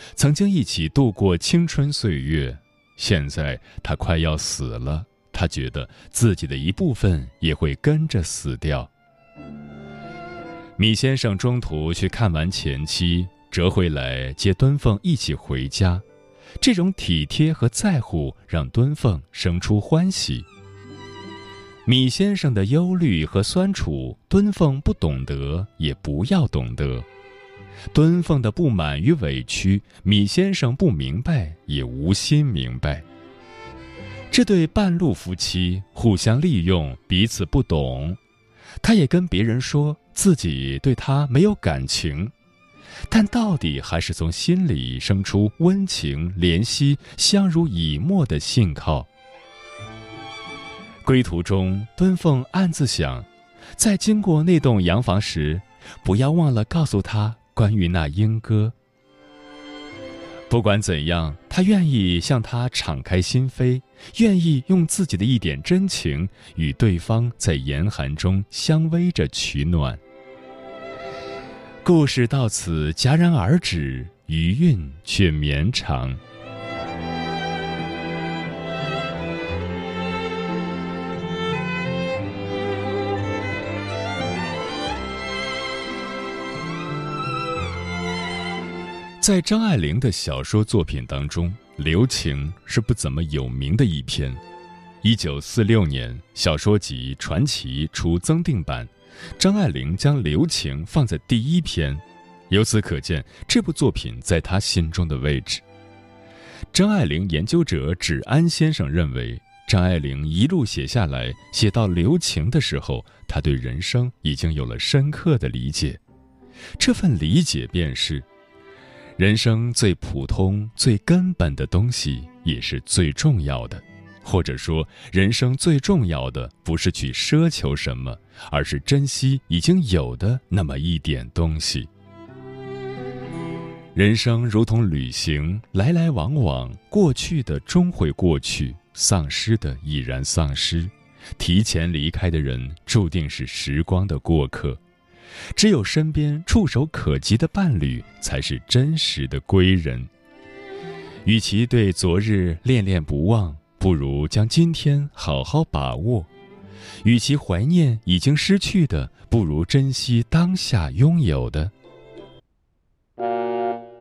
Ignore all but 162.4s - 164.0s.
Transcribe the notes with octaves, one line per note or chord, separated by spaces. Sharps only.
A#2 F#4 F5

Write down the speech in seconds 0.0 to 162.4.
曾经一起度过青春岁月。现在她快要死了，她觉得自己的一部分也会跟着死掉。米先生中途去看完前妻，折回来接敦凤一起回家，这种体贴和在乎让敦凤生出欢喜。米先生的忧虑和酸楚，敦凤不懂得，也不要懂得。敦凤的不满与委屈，米先生不明白，也无心明白。这对半路夫妻互相利用，彼此不懂。他也跟别人说自己对他没有感情，但到底还是从心里生出温情、怜惜、相濡以沫的信靠。归途中，敦凤暗自想，在经过那栋洋房时，不要忘了告诉他关于那莺歌。不管怎样，他愿意向他敞开心扉，愿意用自己的一点真情与对方在严寒中相偎着取暖。故事到此戛然而止，余韵却绵长。在张爱玲的小说作品当中，留情是不怎么有名的一篇。一九四六年，小说集《传奇》出增订版，张爱玲将留情放在第一篇，由此可见这部作品在她心中的位置。张爱玲研究者芷安先生认为，张爱玲一路写下来，写到留情的时候，她对人生已经有了深刻的理解，这份理解便是。人生最普通、最根本的东西，也是最重要的。或者说，人生最重要的不是去奢求什么，而是珍惜已经有的那么一点东西。人生如同旅行，来来往往，过去的终会过去，丧失的已然丧失，提前离开的人，注定是时光的过客。只有身边触手可及的伴侣，才是真实的归人。与其对昨日恋恋不忘，不如将今天好好把握；与其怀念已经失去的，不如珍惜当下拥有的。